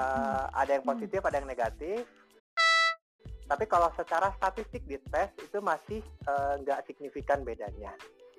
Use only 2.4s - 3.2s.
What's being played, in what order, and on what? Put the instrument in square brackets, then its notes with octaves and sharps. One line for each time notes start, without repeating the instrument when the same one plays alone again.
[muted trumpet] E5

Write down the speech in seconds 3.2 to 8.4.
tapi kalau secara statistik di tes itu masih eh, nggak signifikan bedanya